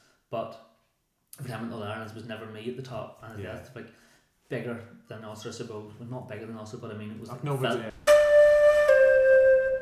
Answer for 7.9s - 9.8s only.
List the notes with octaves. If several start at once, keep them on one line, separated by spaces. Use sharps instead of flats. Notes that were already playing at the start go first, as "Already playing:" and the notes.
D5
C5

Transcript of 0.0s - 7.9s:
but if it All the Ireland was never me at the top, and yeah. that's like bigger than Ulster, I suppose. Well, not bigger than Ulster, but I mean it was uh, like, no, felt yeah,